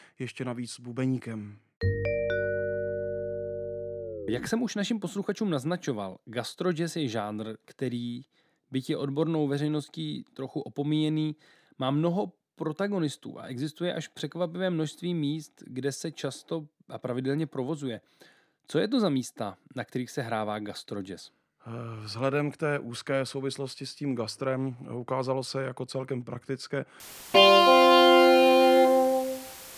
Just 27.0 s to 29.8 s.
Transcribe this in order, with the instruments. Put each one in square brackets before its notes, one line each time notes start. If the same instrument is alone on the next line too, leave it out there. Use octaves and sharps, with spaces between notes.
[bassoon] G3 [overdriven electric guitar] F4
[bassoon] C4